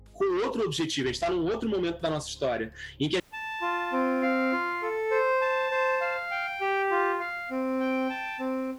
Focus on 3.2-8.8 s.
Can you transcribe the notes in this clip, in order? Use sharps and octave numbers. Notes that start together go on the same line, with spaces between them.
A5
F4
C4
F5
F4
A4
C5
A5
C5
F5
G5
G4
F4
F5
C4
G5
A5
C4